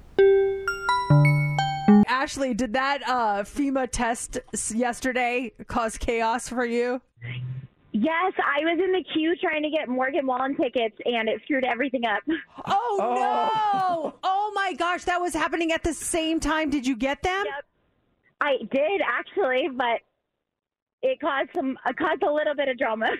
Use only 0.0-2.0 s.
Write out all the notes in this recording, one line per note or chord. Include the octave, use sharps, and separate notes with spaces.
G4
F6
B5
D3
C#7
G5
G#3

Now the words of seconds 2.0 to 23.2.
Ashley, did that uh, FEMA test yesterday cause chaos for you? Yes, I was in the queue trying to get Morgan Wallen tickets, and it screwed everything up. Oh, oh. no! Oh my gosh, that was happening at the same time. Did you get them? I did actually, but it caused some it caused a little bit of drama.